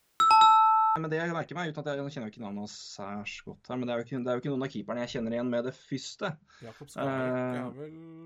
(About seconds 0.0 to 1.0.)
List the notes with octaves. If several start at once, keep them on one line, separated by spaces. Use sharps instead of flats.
E6
A5
E6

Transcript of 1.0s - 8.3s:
Men det jeg merker meg, uten at jeg, jeg kjenner ikke navnet hans særs godt her, men det er, ikke, det er jo ikke noen av keeperne jeg kjenner igjen med det første. Jakob Skarvik uh, vel